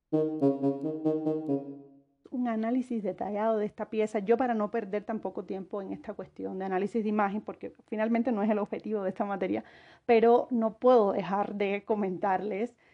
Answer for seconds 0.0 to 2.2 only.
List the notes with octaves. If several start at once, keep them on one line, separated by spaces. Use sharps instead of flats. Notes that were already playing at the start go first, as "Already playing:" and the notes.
D#3
C#3
C#3
D#3
D#3
D#3
C#3